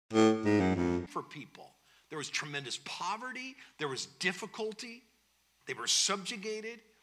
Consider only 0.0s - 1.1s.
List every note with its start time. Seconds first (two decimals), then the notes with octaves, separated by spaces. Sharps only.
0.13 A2
0.45 G#2
0.60 F#2
0.75 F2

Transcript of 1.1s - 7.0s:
for people. There was tremendous poverty, there was difficulty, they were subjugated.